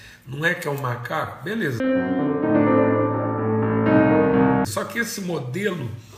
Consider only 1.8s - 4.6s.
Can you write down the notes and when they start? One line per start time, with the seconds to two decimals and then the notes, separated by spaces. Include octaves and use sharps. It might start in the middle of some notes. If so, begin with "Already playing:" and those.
Already playing: C4
1.95 F#2
2.19 D3
2.43 A2 D#4
2.55 D4
2.66 A1 C4
2.78 D4
2.90 A1
3.14 A1
3.38 A2
3.62 A1
3.86 C2 D#4
4.10 D#3
4.33 C2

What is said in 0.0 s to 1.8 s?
não é que é um macaco, beleza?